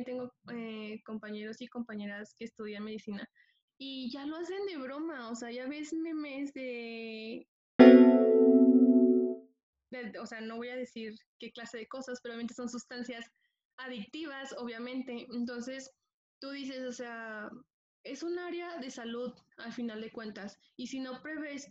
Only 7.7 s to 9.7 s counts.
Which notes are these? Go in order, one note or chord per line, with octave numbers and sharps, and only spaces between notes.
B3 C4 F#4 A4 E5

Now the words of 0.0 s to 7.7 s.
tengo eh, compañeros y compañeras que estudian medicina y ya lo hacen de broma, o sea, ya ves memes de,